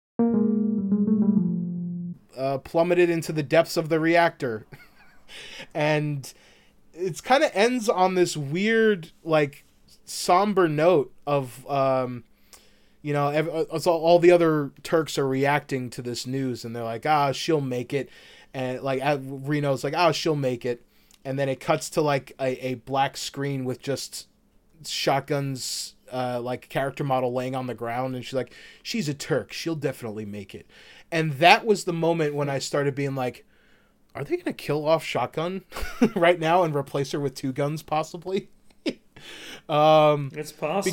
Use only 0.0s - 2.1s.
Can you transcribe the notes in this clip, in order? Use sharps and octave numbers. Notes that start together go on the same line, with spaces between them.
A#3
G#3
G3
G#3
A3
G3
F3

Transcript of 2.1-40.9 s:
uh, plummeted into the depths of the reactor, and it's kind of ends on this weird like somber note of um, you know uh, so all the other Turks are reacting to this news and they're like ah she'll make it. And like Reno's like ah she'll make it. And then it cuts to like a, a black screen with just shotguns uh, like character model laying on the ground and she's like she's a Turk. She'll definitely make it. And that was the moment when I started being like are they gonna kill off shotgun right now and replace her with two guns possibly? Um It's possible.